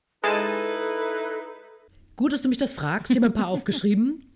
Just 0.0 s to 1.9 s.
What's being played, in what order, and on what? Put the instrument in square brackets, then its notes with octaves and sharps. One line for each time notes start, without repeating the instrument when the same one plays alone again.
[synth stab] G#3 A5 D#7 [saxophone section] D#4 E4 B4 [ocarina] A4